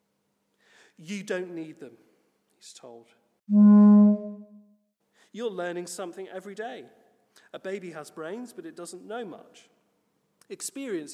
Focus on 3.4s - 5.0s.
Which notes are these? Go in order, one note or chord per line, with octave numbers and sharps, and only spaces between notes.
G#3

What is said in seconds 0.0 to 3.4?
You don't need them, he's told.